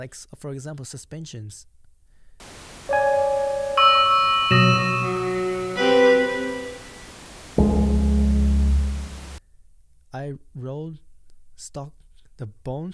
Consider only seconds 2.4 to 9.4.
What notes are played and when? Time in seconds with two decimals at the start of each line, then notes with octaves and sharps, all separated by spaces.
2.89 C#5 D5 G#5
3.77 C#6 E6
4.51 B2 F#3 D#6 A#6 E7
5.02 F#3
5.76 C4 G4 B4
7.58 C#2 F3 G#3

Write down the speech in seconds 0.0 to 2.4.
like for example suspensions